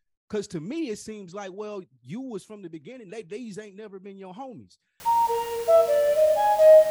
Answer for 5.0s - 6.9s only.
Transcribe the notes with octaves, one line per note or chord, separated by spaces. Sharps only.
A#5
A#4
E5
D5
D#5
G#5
D#5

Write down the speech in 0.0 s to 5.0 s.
Cause to me, it seems like, well, you was from the beginning. They these ain't never been your homies.